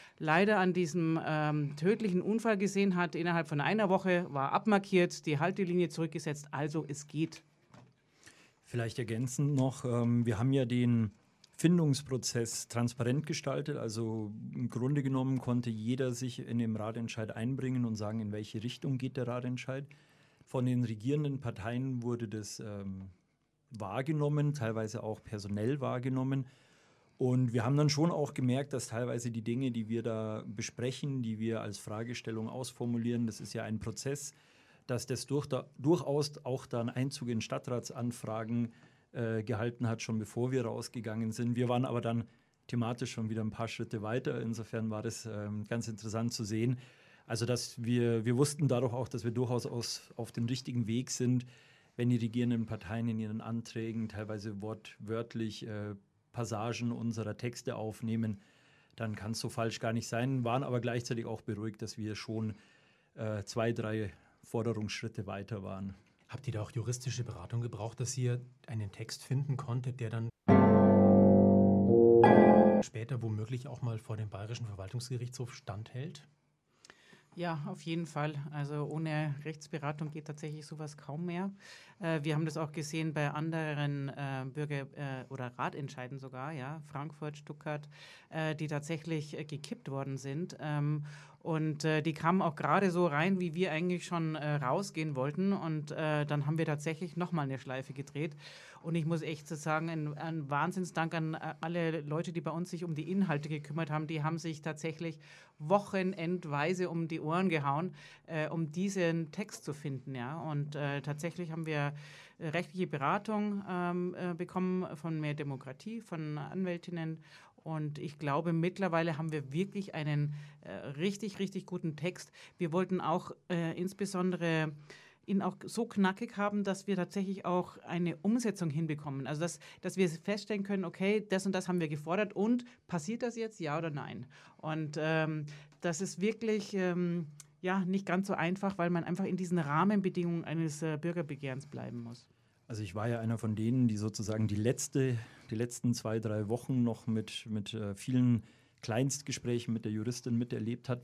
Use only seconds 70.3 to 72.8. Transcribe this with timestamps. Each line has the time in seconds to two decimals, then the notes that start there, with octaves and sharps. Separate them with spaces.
70.48 G1 G2 C3 A3
71.87 A#2
72.24 F1 G#3 G4 G#5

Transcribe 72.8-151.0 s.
später womöglich auch mal vor dem Bayerischen Verwaltungsgerichtshof standhält? Ja, auf jeden Fall. Also ohne Rechtsberatung geht tatsächlich sowas kaum mehr. Äh, wir haben das auch gesehen bei anderen äh, Bürger- äh, oder Ratentscheiden sogar, ja, Frankfurt, Stuttgart, die tatsächlich gekippt worden sind. Ähm, und äh, die kamen auch gerade so rein, wie wir eigentlich schon rausgehen wollten. Und dann haben wir tatsächlich nochmal eine Schleife gedreht. Und ich muss echt sagen, ein, ein Wahnsinnsdank an alle Leute, die bei uns sich um die Inhalte gekümmert haben. Die haben sich tatsächlich wochenendweise um die Ohren gehauen, um diesen Text zu finden. Ja. Und tatsächlich haben wir rechtliche Beratung ähm, äh, bekommen von mehr Demokratie, von Anwältinnen. Und ich glaube, mittlerweile haben wir wirklich einen äh, richtig, richtig guten Text. Wir wollten auch äh, insbesondere ihn auch so knackig haben, dass wir tatsächlich auch eine Umsetzung hinbekommen. Also dass, dass wir feststellen können, okay, das und das haben wir gefordert und passiert das jetzt, ja oder nein? Und ähm, das ist wirklich ähm, ja, nicht ganz so einfach, weil man einfach in diesen Rahmenbedingungen eines äh, Bürgerbegehrens bleiben muss. Also ich war ja einer von denen, die sozusagen die, letzte, die letzten zwei, drei Wochen noch mit, mit äh, vielen Kleinstgesprächen mit der Juristin miterlebt hat.